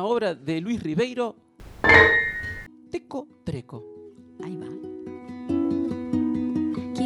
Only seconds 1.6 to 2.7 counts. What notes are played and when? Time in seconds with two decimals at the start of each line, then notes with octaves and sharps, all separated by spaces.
1.84 A6
1.89 C7
1.94 A#6